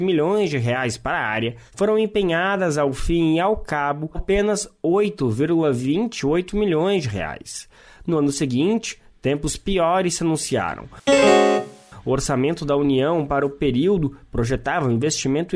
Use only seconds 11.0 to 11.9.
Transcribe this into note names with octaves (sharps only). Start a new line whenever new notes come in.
G#3 C#4 F#4 A4 C5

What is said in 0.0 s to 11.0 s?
milhões de reais para a área, foram empenhadas ao fim e ao cabo apenas 8,28 milhões de reais. No ano seguinte, Tempos piores se anunciaram.